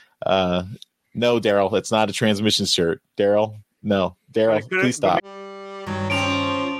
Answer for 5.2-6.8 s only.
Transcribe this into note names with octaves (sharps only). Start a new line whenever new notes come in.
G3
G2 D#3 F#3
F3 C4 C#4 D7 F7